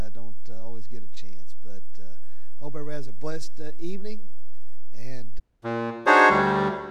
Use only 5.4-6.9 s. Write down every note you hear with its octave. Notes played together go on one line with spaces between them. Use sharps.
A#2
D4 D#4 F#4 G#4 C5 C#5
D2 G3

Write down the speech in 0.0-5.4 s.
don't always get a chance. But Hope everybody has a blessed uh, evening. And